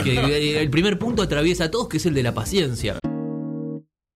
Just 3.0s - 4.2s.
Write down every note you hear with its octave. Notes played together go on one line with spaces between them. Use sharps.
D#3 A#3 C#4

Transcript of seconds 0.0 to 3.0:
Que eh, el primer punto atraviesa a todos, que es el de la paciencia.